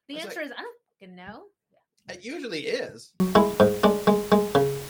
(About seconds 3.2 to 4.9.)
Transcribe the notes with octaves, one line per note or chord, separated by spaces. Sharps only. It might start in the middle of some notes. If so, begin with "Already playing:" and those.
Already playing: F#3
G#3 E4
G#2
G#3 D4
G#3
G#3
C#3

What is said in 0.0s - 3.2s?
The answer like- is I don't fucking know. It usually is.